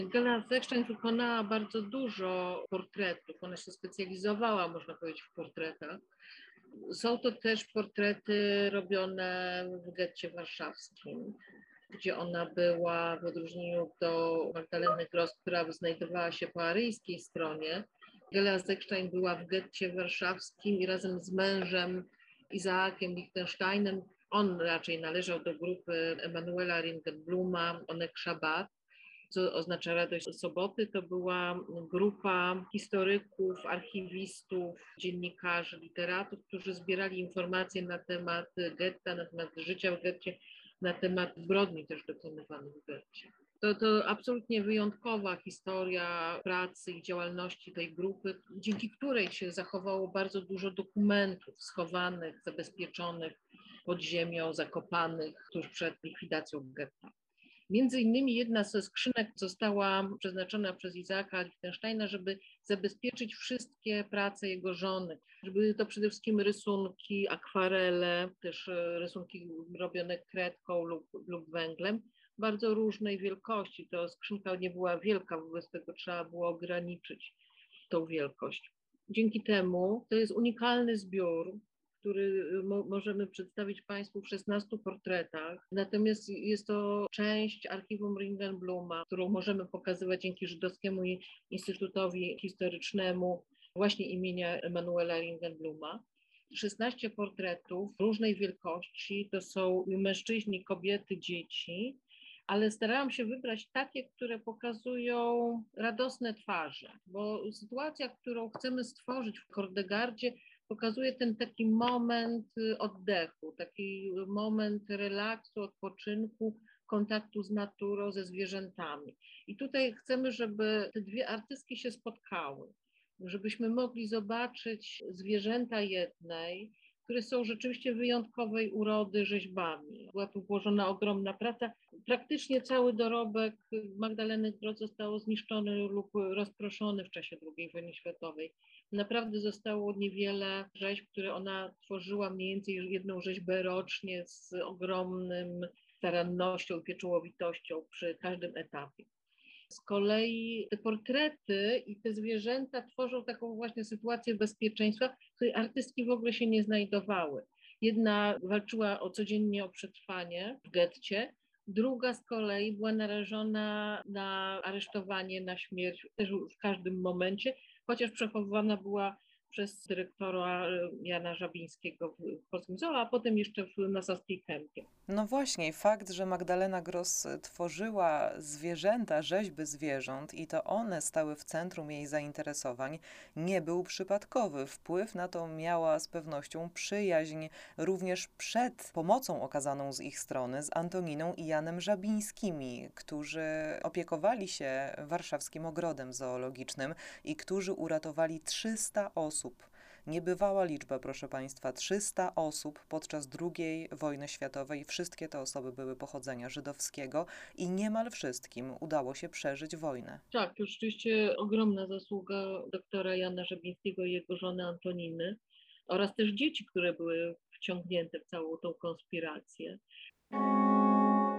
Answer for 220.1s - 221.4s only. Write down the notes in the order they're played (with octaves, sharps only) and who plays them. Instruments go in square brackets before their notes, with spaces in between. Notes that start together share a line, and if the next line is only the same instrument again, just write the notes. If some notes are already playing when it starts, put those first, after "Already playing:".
[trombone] G#3 [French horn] C4 [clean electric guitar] C#4 [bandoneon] F#4